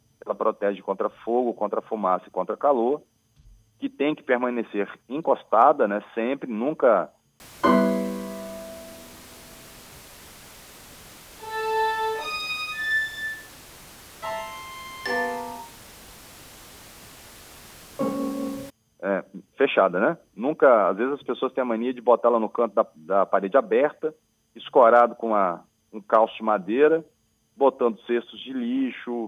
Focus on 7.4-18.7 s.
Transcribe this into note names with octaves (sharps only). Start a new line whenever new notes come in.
G3 B3 E4 C#5 C6 F#6
A4
D#6
A6
E5 A5 A#5 C6
A#3 B3 G4 B4 A5 A6
G#3 A#3 C#4 C5 C#5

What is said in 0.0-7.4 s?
Ela protege contra fogo, contra fumaça e contra calor, que tem que permanecer encostada, né? Sempre, nunca